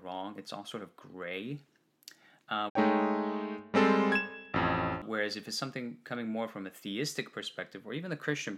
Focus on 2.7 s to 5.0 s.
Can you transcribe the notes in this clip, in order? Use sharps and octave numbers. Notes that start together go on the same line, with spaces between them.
G#3 A3 D#4 C#5 G5
G3 G#3 C4 A4 C5
G#6 E7
A1 F2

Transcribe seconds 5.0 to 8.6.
whereas if it's something coming more from a theistic perspective or even a Christian